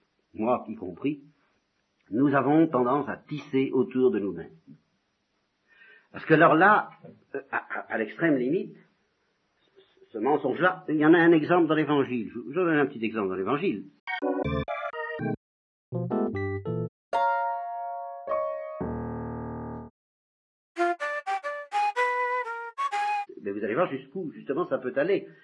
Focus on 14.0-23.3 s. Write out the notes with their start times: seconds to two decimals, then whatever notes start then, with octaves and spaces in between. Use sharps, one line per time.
14.07 F#5 A#5 C#6 G6
14.22 C#4 D4 F#4 B4
14.44 D#2 C#3 A3 C5 D6 A6
14.68 D5 E5 F5 G#5 D6
14.93 A#4 D#5 A#5
15.19 B2 D#3 G#3 A3 G5
15.92 B2 F3
16.10 G#3 A3 B3 F4 G4 A4
16.33 G2 G4 B6
16.66 A#2 E3 A4
17.13 C#5 F5 A#5
18.27 C#5 D#5 C#6
18.81 D#1
20.77 F4
20.99 D5
21.26 G5
21.43 D5
21.72 G#5
21.96 B4
22.44 A#4
22.77 C#6
22.91 G#5